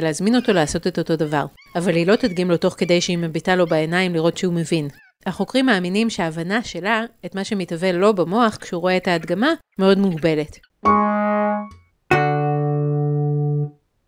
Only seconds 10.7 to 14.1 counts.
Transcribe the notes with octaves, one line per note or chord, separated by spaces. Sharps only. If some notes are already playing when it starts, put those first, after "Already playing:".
G#3 C#6
D3 F#4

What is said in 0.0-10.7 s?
להזמין אותו לעשות את אותו דבר. אבל היא לא תדגים לו תוך כדי שהיא מביטה לו בעיניים לראות שהוא מבין. החוקרים מאמינים שההבנה שלה, את מה שמתהווה לו במוח כשהוא רואה את ההדגמה, מאוד מוגבלת.